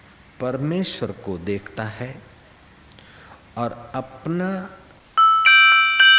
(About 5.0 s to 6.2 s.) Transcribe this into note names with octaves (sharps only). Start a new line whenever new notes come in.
E6
G6 D7 F#7
E6
G6 D7 F#7